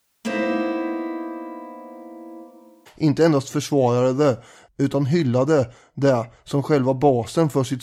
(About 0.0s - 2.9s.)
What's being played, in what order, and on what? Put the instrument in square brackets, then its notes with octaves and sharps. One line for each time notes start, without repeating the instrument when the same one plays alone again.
[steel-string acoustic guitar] A#3 B3 D#4 E4 C5